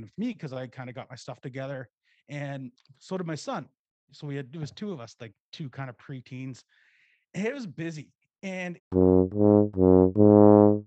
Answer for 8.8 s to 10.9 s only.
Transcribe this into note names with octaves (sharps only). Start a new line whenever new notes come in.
F#2
G#2
F#2
G#2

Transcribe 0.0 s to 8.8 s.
with me because I kind of got my stuff together. And so did my son. So we had it was two of us, like two kind of preteens. And it was busy. And